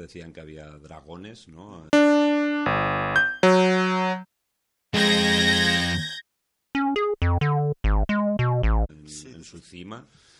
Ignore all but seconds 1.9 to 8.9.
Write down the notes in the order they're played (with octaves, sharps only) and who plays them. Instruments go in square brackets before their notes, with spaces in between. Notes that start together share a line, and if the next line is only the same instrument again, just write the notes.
[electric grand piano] D4
G1
G6
F#3
[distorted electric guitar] F2 C4 [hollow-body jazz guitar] G#3 [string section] G6 G#6 A#6
[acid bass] C#4
G#4
F2
D3
G#1
G#3
B2
A1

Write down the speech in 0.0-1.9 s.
Decían que había dragones, ¿no?